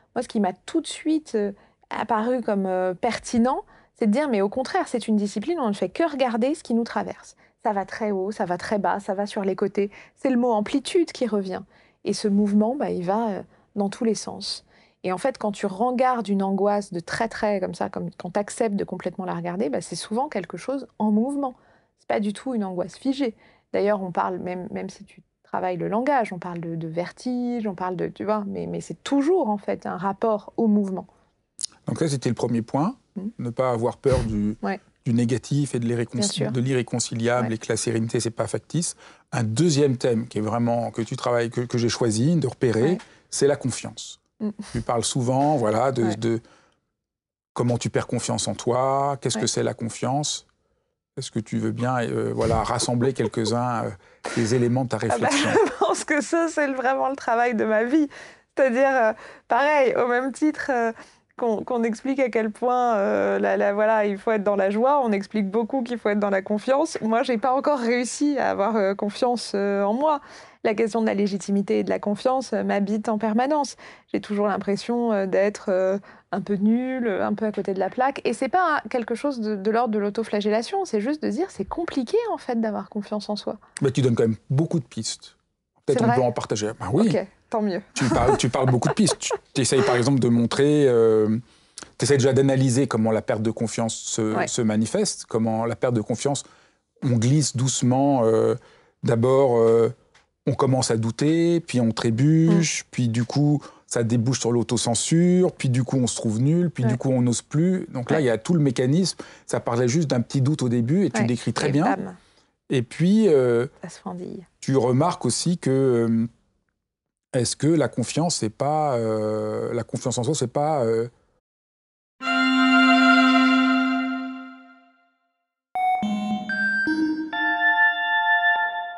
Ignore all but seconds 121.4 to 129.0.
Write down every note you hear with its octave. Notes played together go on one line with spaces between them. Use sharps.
C4 F5
F#5
G#3
G6
D#4
F5 A5 A6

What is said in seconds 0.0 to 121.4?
moi, ce qui m'a tout de suite euh, apparu comme euh, pertinent, c'est de dire, mais au contraire, c'est une discipline on ne fait que regarder ce qui nous traverse. Ça va très haut, ça va très bas, ça va sur les côtés. C'est le mot amplitude qui revient. Et ce mouvement, bah, il va euh, dans tous les sens. Et en fait, quand tu regardes une angoisse de très très comme ça, comme quand tu acceptes de complètement la regarder, bah, c'est souvent quelque chose en mouvement. C'est pas du tout une angoisse figée. D'ailleurs, on parle, même, même si tu travailles le langage, on parle de, vertige, on parle de, tu vois, mais, mais c'est toujours en fait un rapport au mouvement. Donc ça, c'était le premier point, mmh. ne pas avoir peur du, du négatif et de l'irréconciliable et que la sérénité, c'est pas factice. Un deuxième thème qui est vraiment, que tu travailles, que, que j'ai choisi de repérer, c'est la confiance. Mmh. Tu parles souvent, voilà, de, de, comment tu perds confiance en toi, qu'est-ce que c'est la confiance? Est-ce que tu veux bien euh, voilà, rassembler quelques-uns euh, des éléments de ta ah bah, réflexion? Je pense que ça, c'est vraiment le travail de ma vie. C'est-à-dire, euh, pareil, au même titre, qu'on explique à quel point euh, la, voilà, il faut être dans la joie, on explique beaucoup qu'il faut être dans la confiance. Moi, j'ai pas encore réussi à avoir euh, confiance euh, en moi. La question de la légitimité et de la confiance m'habite en permanence. J'ai toujours l'impression d'être un peu nul, un peu à côté de la plaque. Et c'est pas quelque chose de, l'ordre de l'autoflagellation, c'est juste de dire c'est compliqué en fait d'avoir confiance en soi. Mais tu donnes quand même beaucoup de pistes. Peut-être on peut en partager. Ben oui mieux. Tu parles, tu parles beaucoup de pistes. Tu essayes par exemple de montrer, euh, tu essayes déjà d'analyser comment la perte de confiance se, manifeste, comment la perte de confiance, on glisse doucement. Euh, d'abord, euh, on commence à douter, puis on trébuche, mm. puis du coup, ça débouche sur l'autocensure, puis du coup, on se trouve nul, puis du coup, on n'ose plus. Donc là, il y a tout le mécanisme. Ça parlait juste d'un petit doute au début, et tu décris très bien. Et puis, tu remarques aussi que est-ce que la confiance, c'est pas euh, la confiance en soi, c'est pas euh,